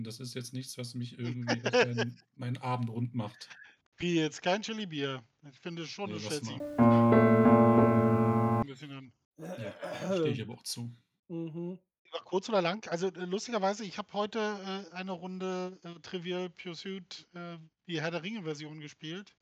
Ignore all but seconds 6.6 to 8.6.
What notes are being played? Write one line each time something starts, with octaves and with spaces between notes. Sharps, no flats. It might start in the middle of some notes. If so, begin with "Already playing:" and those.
Already playing: D4
A#2
A3
A#2
A3